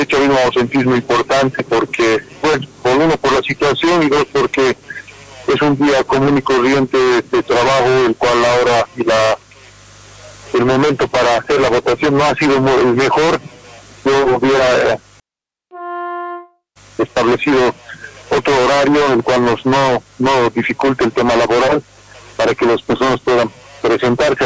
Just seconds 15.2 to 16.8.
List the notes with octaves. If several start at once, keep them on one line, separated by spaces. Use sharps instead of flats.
F4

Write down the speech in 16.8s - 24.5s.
establecido otro horario el cual nos no, no dificulte el tema laboral para que las personas puedan presentarse